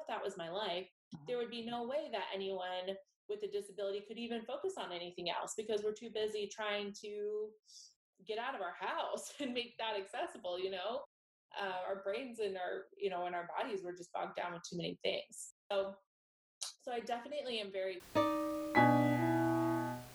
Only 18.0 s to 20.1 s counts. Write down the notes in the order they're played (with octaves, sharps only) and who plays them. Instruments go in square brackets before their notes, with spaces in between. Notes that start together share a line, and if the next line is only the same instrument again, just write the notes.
[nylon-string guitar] D#4 D5
[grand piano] B2 G#5 B6 [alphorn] D4
[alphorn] E4